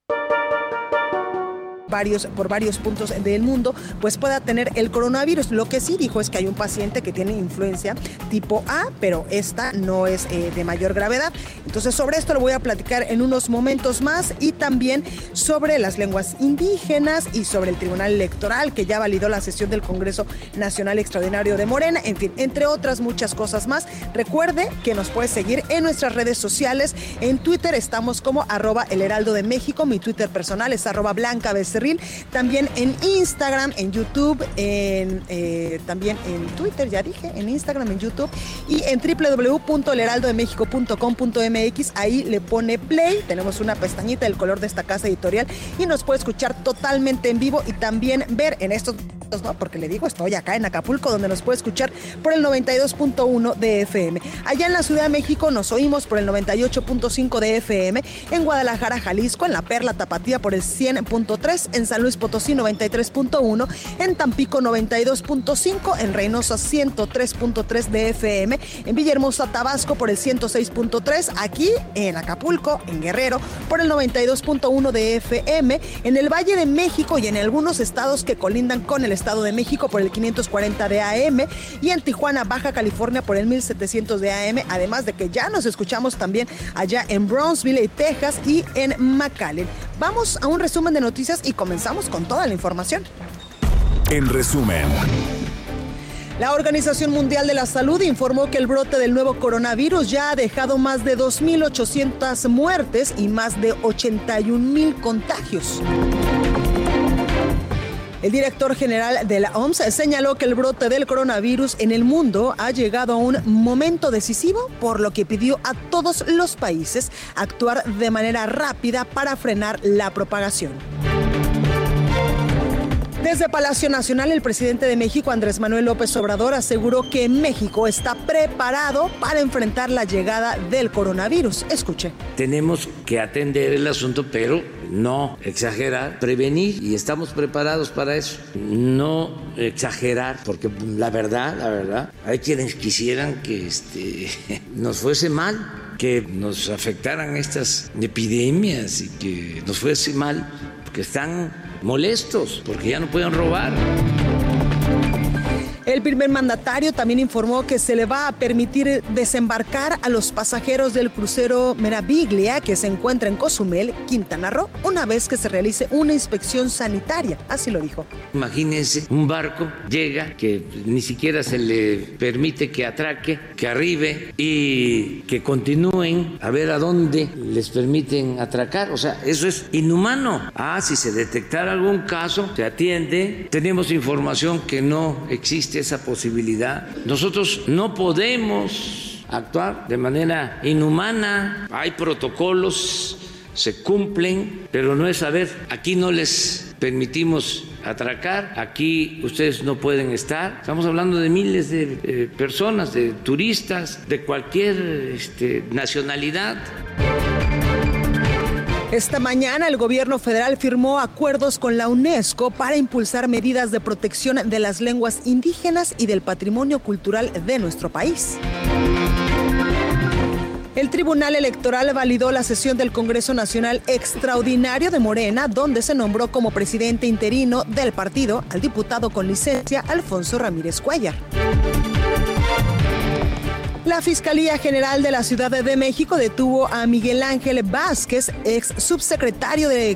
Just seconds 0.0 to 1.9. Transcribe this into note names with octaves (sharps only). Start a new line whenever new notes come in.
A#4 D5
A#4 D5
A#4 D5
A#4
A#4 D5
F#4
F#4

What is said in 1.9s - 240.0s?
varios por varios puntos del mundo, pues pueda tener el coronavirus. Lo que sí dijo es que hay un paciente que tiene influencia tipo A, pero esta no es de mayor gravedad. Entonces sobre esto lo voy a platicar en unos momentos más y también sobre las lenguas indígenas y sobre el Tribunal Electoral que ya validó la sesión del Congreso Nacional Extraordinario de Morena, en fin, entre otras muchas cosas más. Recuerde que nos puede seguir en nuestras redes sociales. En Twitter estamos como arroba el heraldo de México, mi Twitter personal es arroba blanca también en Instagram, en YouTube, en, eh, también en Twitter, ya dije, en Instagram, en YouTube y en www.elheraldodemexico.com.mx ahí le pone play, tenemos una pestañita del color de esta casa editorial y nos puede escuchar totalmente en vivo y también ver en estos Porque le digo, estoy acá en Acapulco, donde nos puede escuchar por el 92.1 de FM. Allá en la Ciudad de México nos oímos por el 98.5 de FM. En Guadalajara, Jalisco, en La Perla Tapatía por el 100.3. En San Luis Potosí, 93.1. En Tampico, 92.5. En Reynosa, 103.3 de FM. En Villahermosa, Tabasco, por el 106.3. Aquí en Acapulco, en Guerrero, por el 92.1 de FM. En el Valle de México y en algunos estados que colindan con el Estado de México por el 540 de AM y en Tijuana, Baja California por el 1700 de AM, además de que ya nos escuchamos también allá en Brownsville, Texas y en McAllen. Vamos a un resumen de noticias y comenzamos con toda la información. En resumen. La Organización Mundial de la Salud informó que el brote del nuevo coronavirus ya ha dejado más de 2.800 muertes y más de 81.000 contagios. El director general de la OMS señaló que el brote del coronavirus en el mundo ha llegado a un momento decisivo, por lo que pidió a todos los países actuar de manera rápida para frenar la propagación. Desde Palacio Nacional, el presidente de México, Andrés Manuel López Obrador, aseguró que México está preparado para enfrentar la llegada del coronavirus. Escuche. Tenemos que atender el asunto, pero no exagerar, prevenir y estamos preparados para eso. No exagerar, porque la verdad, la verdad, hay quienes quisieran que este, nos fuese mal, que nos afectaran estas epidemias y que nos fuese mal, porque están molestos porque ya no pueden robar. El primer mandatario también informó que se le va a permitir desembarcar a los pasajeros del crucero Meraviglia que se encuentra en Cozumel, Quintana Roo, una vez que se realice una inspección sanitaria. Así lo dijo. Imagínense, un barco llega que ni siquiera se le permite que atraque, que arribe y que continúen a ver a dónde les permiten atracar. O sea, eso es inhumano. Ah, si se detectara algún caso, se atiende. Tenemos información que no existe esa posibilidad. Nosotros no podemos actuar de manera inhumana. Hay protocolos, se cumplen, pero no es saber, aquí no les permitimos atracar, aquí ustedes no pueden estar. Estamos hablando de miles de eh, personas, de turistas, de cualquier este, nacionalidad. Esta mañana el gobierno federal firmó acuerdos con la UNESCO para impulsar medidas de protección de las lenguas indígenas y del patrimonio cultural de nuestro país. El Tribunal Electoral validó la sesión del Congreso Nacional Extraordinario de Morena, donde se nombró como presidente interino del partido al diputado con licencia Alfonso Ramírez Cuellar. La Fiscalía General de la Ciudad de México detuvo a Miguel Ángel Vázquez, ex subsecretario de